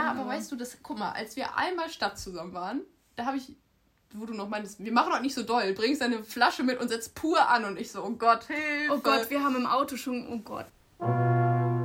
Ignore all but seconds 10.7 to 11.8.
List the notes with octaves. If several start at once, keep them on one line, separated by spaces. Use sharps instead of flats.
B2 F4